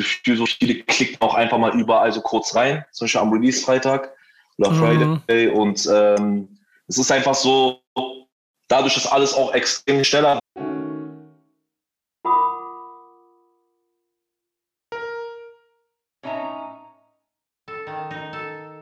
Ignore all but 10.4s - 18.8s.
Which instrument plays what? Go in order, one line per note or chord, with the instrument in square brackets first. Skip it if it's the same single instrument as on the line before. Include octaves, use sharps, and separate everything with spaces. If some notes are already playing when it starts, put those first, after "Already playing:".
[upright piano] D#3 A3 C#4 F#4
[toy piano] F4 A#4 F#5 B5 D6 D#6
[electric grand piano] A#4
[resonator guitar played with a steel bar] A2 C#4 D#4 E4 E5 A#5
[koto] A4
D#3
D#4
A4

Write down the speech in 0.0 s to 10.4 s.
Gefühl, so viele klicken auch einfach mal überall so kurz rein, zum Beispiel am Release-Freitag oder mhm. Friday. Und ähm, es ist einfach so, dadurch, dass alles auch extrem schneller